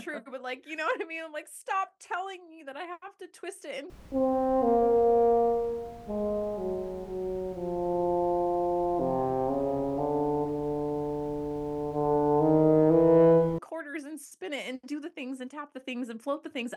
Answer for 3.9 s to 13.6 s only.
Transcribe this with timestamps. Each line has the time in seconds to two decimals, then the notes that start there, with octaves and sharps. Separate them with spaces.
4.13 C4
4.63 A#3
6.08 G#3
6.57 F#3
7.06 F#3
7.55 F3
9.00 C3
9.49 C#3
9.98 D3
10.46 D3
11.93 D3
12.40 D#3
12.90 E3